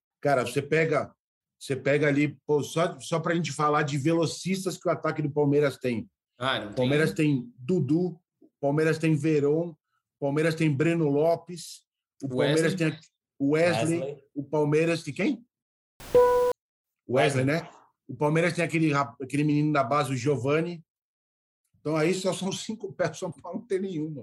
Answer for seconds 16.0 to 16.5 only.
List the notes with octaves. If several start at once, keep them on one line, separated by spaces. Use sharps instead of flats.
B4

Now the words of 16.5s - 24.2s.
O Wesley, né? O Palmeiras tem aquele, aquele menino da base, o Giovani. Então aí só são cinco peças, São Paulo não tem nenhuma.